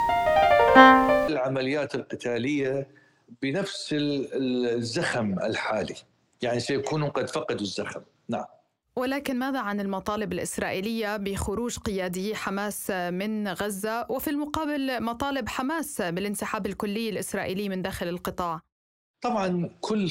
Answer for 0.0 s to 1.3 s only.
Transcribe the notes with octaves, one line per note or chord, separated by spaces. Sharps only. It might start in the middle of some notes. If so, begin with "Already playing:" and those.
Already playing: A#5
F5
D#5
G5
F5
D5
A#4
C5
C4
D5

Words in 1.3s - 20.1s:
للعمليات القتالية بنفس الزخم الحالي. يعني سيكونوا قد فقدوا الزخم. نعم. ولكن ماذا عن المطالب الإسرائيلية بخروج قيادي حماس من غزة وفي المقابل مطالب حماس بالانسحاب الكلي الإسرائيلي من داخل القطاع؟ طبعا كل